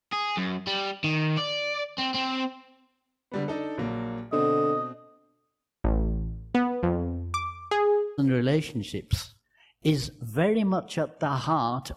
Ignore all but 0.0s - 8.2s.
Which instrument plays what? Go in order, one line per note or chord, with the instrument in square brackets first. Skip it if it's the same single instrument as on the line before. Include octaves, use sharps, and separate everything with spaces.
[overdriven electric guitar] G#4
F#2
G3
D#3
D5
C4
C4
[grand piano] D3 G3 B3
D4 D#4 A4
A#1 F#3 A#3
[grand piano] B2 C4 [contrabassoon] D3 [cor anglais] D#5
[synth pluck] A1
B3
F2
D6
G#4